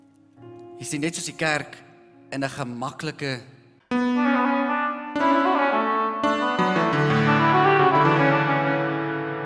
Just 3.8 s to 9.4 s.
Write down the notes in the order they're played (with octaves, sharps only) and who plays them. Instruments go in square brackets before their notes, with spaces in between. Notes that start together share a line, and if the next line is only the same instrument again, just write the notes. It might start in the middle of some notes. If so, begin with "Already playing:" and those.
[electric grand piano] B3
[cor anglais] D4
C#4
B3
C#4
D4
[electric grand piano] D4
[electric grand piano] C#4 [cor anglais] E4
[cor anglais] E4
F#4
D4
C#4
A3
[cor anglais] A3 [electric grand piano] D4
[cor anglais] B3
[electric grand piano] F#3 [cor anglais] B3
[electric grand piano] E3 [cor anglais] A3
[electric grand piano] D3
A2
[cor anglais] D4
E4
F#4
G4
[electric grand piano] C#3 [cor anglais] F#4
[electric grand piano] D3 [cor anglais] E4
[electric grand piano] E3 [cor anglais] D4
[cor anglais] C#4
D4
C#4
C#4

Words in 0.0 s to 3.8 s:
Jy sien net soos die kerk in 'n gemaklike